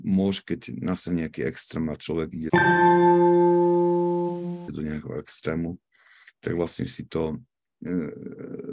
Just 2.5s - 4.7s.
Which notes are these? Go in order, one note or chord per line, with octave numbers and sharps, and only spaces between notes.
F3 A5 G6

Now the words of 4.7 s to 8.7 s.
do nejakého extrému, tak vlastne si to e,